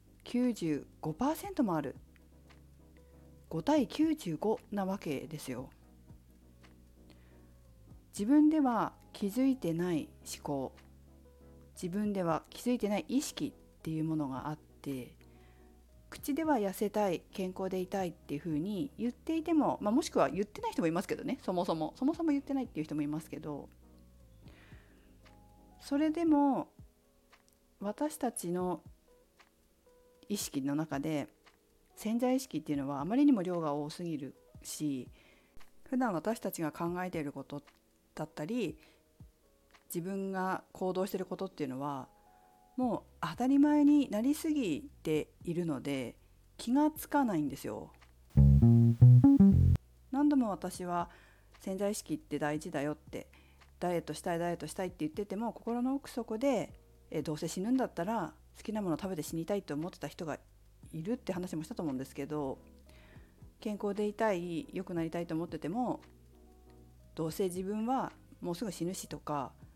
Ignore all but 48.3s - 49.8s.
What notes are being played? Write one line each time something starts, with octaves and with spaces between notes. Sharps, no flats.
C#2
A#2
B2
C#4
G3
F1